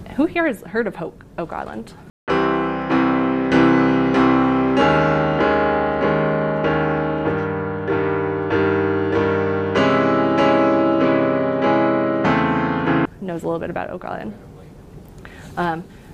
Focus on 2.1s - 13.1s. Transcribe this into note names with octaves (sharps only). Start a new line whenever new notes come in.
C2 C3 E3 G3 C4
C2 C3 E3 G3 C4
C2 C3 E3 G3 C4
C2 C3 E3 G3 C4
D#2 D#3 G#3 C#4
D#2 D#3 G#3 C#4
D#2 D#3 G#3 C#4
D#2 D#3 G#3 C#4
G2 D#3 G3
G2 D#3 G3
G2 D#3 G3
G2 D#3 G3
C3 E3 G#3 C#4 E4
C3 E3 G#3 C#4 E4
C3 E3 G#3 C#4 E4
C3 E3 G#3 C#4 E4
E2 C#3 E3 A3 C4
C#3 E3 A3 C4